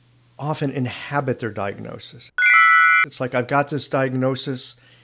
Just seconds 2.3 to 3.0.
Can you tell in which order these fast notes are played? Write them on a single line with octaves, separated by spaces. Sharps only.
F#6 C7 D7 B6 E6